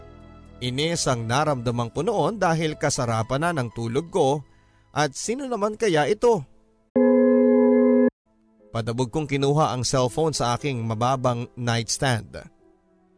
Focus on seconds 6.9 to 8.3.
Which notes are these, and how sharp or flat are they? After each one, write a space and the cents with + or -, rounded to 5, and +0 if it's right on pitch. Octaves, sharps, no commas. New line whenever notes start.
B3 +0 G#4 +30 C5 +0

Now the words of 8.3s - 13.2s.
Padabog kong kinuha ang cellphone sa aking mababang nightstand.